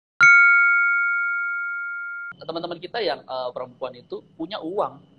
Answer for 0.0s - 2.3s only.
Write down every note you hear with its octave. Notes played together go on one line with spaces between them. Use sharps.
F6 C#7